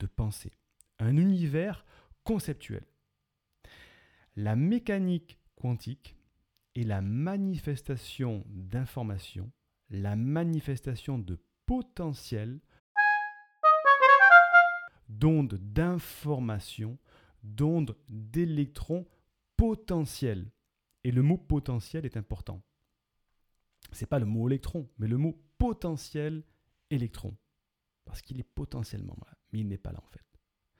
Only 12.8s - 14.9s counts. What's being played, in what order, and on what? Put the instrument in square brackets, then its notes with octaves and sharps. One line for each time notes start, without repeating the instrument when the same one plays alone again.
[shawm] G#5
D#5
C#5
C5
C#5
G5
F5
F5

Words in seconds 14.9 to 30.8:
d'ondes d'information, d'ondes d'électrons potentiels. Et le mot potentiel est important. C'est pas le mot électron, mais le mot potentiel électron. Parce qu'il est potentiellement là, mais il n'est pas là en fait.